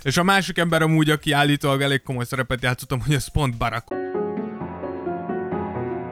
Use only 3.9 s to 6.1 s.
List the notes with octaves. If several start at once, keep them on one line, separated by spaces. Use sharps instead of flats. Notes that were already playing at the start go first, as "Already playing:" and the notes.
C#4 F#4
F3 G#3 G#4
A3
F2
C#4 F#4
F3 F4
A3 F#4
F2 G#3 G#4
B2 F#4
F4